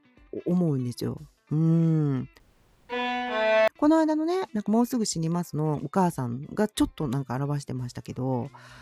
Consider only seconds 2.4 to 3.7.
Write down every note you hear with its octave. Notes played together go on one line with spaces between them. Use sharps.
B3
A3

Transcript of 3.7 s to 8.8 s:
この間のね、なんかもうすぐ死にますのお母さんがちょっとなんか表してましたけど、